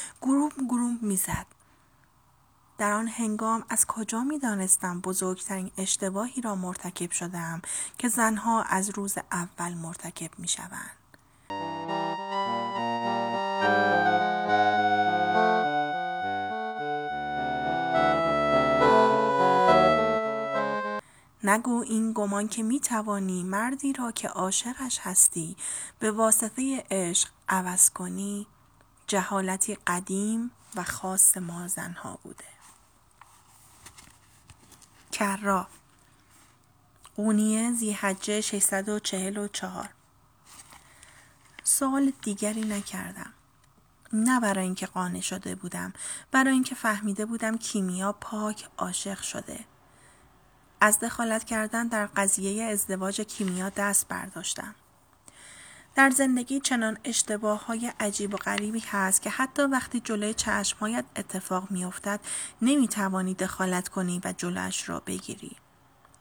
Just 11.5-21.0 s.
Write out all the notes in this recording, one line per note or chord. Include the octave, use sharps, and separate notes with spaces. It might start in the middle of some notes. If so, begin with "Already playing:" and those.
Already playing: G2 A#5
E3
G3 A#5
G3
B5
A#2
A#2 A#5
G3
G3
G#2 G5
F3
F#5
G#3
G#2 F#5
G#2
F3
A3
D3
F3
G2
A3
D3
D2
C3
E3
D2 E5
D2
C3
A3 B4
C#3
F#3
D#2 E5
A3
C#3
G#3 C5
G#3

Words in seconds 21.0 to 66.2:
نگو این گمان که می توانی مردی را که عاشقش هستی به واسطه عشق عوض کنی جهالتی قدیم و خاص ما زنها بوده. کرا قونیه زیحجه 644 سوال دیگری نکردم. نه برای اینکه قانع شده بودم برای اینکه فهمیده بودم کیمیا پاک عاشق شده از دخالت کردن در قضیه ازدواج کیمیا دست برداشتم در زندگی چنان اشتباه های عجیب و غریبی هست که حتی وقتی جلوی چشمهایت اتفاق میافتد نمی‌توانی دخالت کنی و جلوش را بگیری